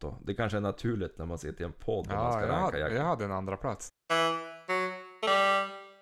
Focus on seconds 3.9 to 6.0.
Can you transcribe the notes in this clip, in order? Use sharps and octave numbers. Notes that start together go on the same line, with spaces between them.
E3
F#3
A3
G3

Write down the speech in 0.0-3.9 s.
och det kanske är naturligt när man sitter i en podd och man Ja, ska jag, ranka hade, jag hade en andra plats.